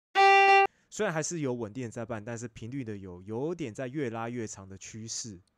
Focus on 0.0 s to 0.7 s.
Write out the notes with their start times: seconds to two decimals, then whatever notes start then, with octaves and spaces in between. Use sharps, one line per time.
0.16 G4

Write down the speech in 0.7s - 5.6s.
虽然还是有稳定在办，但是频率的有有点在越拉越长的趋势。